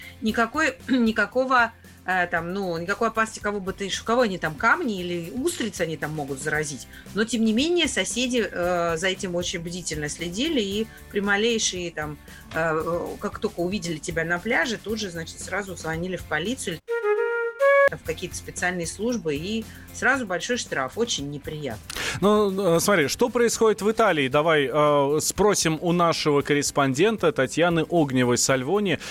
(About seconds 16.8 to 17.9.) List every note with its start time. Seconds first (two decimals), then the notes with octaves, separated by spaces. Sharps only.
16.89 A#4
17.03 G#4
17.17 A#4
17.60 C#5